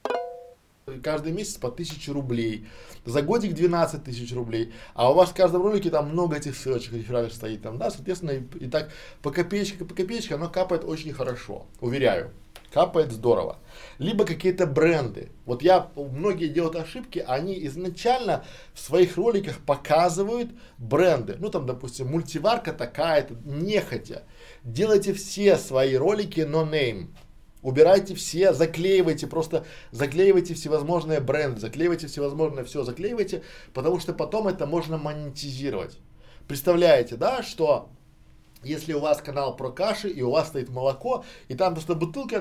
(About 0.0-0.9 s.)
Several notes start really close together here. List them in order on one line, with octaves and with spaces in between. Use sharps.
C5 B4 F5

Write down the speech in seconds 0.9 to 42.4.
каждый месяц по тысяче рублей, за годик 12 тысяч рублей, а у вас в каждом ролике там много этих ссылочек рефералов стоит там, да, соответственно, и, и так по копеечке, по копеечке оно капает очень хорошо, уверяю капает здорово. Либо какие-то бренды. Вот я, многие делают ошибки, они изначально в своих роликах показывают бренды. Ну там, допустим, мультиварка такая-то, нехотя. Делайте все свои ролики no-name. Убирайте все, заклеивайте, просто заклеивайте всевозможные бренды, заклеивайте всевозможное все, заклеивайте, потому что потом это можно монетизировать. Представляете, да, что если у вас канал про каши и у вас стоит молоко, и там просто бутылка